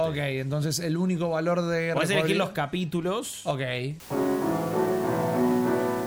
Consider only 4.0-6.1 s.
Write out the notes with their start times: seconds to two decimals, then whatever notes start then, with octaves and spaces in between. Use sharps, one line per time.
4.10 D2 C#3 G#3 C#4 F#4
4.42 A1 G#2 E3
4.71 A2 F#3 A3 D4 F#4
5.03 B1 A2 E3
5.34 B2 F#3 B3 F#4
5.65 A2 F#3 B3 D4